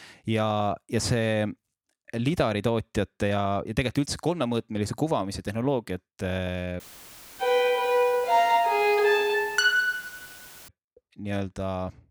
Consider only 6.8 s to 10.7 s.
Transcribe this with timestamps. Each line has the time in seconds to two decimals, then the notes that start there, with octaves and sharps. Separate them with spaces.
7.40 B4 G5
7.77 B4
8.26 F5 A#5
8.65 G#4
9.04 A5
9.58 F#6